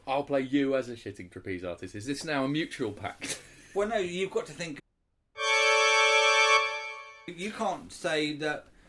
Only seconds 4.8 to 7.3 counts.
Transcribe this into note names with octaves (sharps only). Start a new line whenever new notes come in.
A4 C#5 D5 C#6 D6 G6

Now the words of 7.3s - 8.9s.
You can't say that